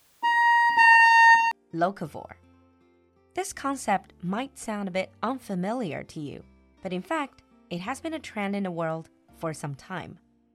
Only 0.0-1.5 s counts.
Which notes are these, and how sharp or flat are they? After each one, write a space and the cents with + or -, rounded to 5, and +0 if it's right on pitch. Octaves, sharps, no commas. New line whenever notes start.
A#5 +20
A#5 -30